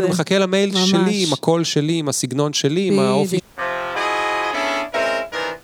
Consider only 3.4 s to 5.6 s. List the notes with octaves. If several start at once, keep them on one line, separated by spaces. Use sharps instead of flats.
C3 F3
F3 E4 F#4 G#4 D#5
B3 C#4 D4 E4 G#4 A4
G#3 C4 C#4 E4 A#4
C3 D#3 E3 B3 D4 A#4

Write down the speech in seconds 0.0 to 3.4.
הוא מחכה למייל ממש. שלי, עם הקול שלי, עם הסגנון שלי, עם האופי.